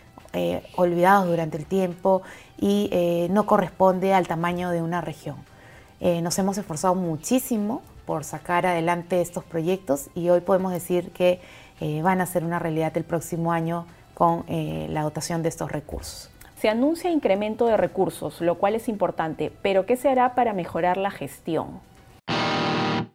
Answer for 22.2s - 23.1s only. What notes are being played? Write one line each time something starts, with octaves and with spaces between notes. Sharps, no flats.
E2 A#2 D#3 G3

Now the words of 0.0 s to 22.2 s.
eh, olvidados durante el tiempo y eh, no corresponde al tamaño de una región. Eh, nos hemos esforzado muchísimo por sacar adelante estos proyectos y hoy podemos decir que van a ser una realidad el próximo año con la dotación de estos recursos. Se anuncia incremento de recursos, lo cual es importante, pero ¿qué se hará para mejorar la gestión?